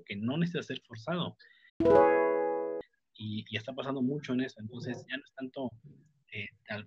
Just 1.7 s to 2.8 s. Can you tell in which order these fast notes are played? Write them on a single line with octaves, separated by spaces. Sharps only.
E4 B4 G#4 C#5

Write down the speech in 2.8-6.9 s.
Y, y está pasando mucho en eso, entonces ya no es tanto eh, al